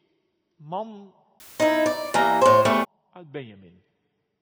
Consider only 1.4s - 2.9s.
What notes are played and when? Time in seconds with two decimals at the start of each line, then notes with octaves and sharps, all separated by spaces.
1.60 D#4 E4
1.86 D5
2.14 E3 G3 A#3 A#5
2.42 A2 C5
2.65 E2 G3 A3